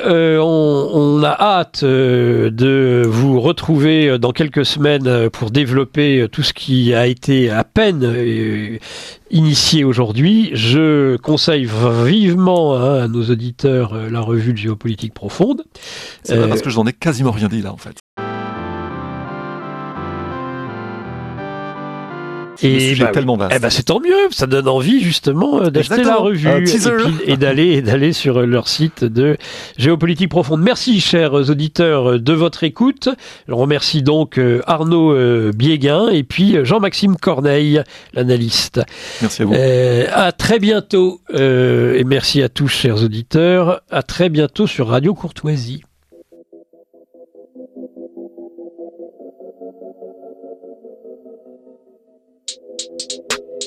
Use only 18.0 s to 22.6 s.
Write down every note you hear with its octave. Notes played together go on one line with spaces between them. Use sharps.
A2 G3 B3 E4 G4
F2 E3 A3 D4 G4
E2 C3 G3 D4
D3 G3 C4 F4
D3 G3 C4 E4
F2 D3 G3 B3 E4
C3 F3 C4 G4
A2 G3 B3 F4
E2 B2 G3
D3 G3 D4 G4
D3 G3 B3 D4
D3 F3 B3 F4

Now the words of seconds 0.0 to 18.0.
Euh, on, on a hâte euh, de vous retrouver euh, dans quelques semaines pour développer tout ce qui a été à peine euh, initié aujourd'hui. Je conseille vivement hein, à nos auditeurs euh, la revue de géopolitique profonde. C'est Euh, parce que j'en ai quasiment rien dit là en fait.